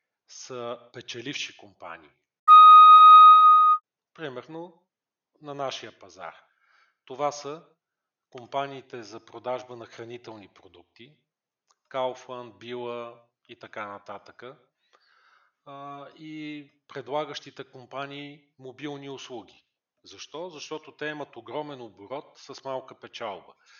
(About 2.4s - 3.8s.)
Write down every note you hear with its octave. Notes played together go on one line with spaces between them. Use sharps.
D#6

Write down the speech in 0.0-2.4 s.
са печеливши компании.